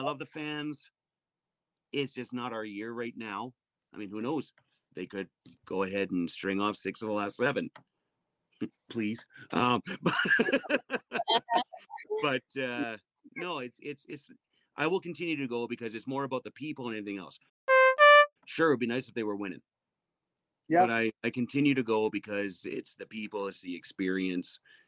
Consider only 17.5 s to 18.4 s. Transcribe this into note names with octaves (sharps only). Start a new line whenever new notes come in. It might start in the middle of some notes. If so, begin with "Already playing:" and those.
C5
D5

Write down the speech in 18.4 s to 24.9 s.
Sure, it'd be nice if they were winning. Yeah. But I I continue to go because it's the people, it's the experience,